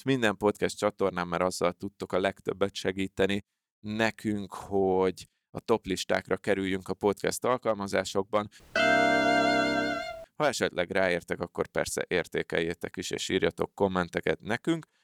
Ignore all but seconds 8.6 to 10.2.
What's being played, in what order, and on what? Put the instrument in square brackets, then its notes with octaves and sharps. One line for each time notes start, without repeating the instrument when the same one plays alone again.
[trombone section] C2 A#3 D4 [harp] E5 [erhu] F5 [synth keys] F#6 G6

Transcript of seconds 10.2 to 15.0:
Ha esetleg ráértek, akkor persze értékeljétek is, és írjatok kommenteket nekünk.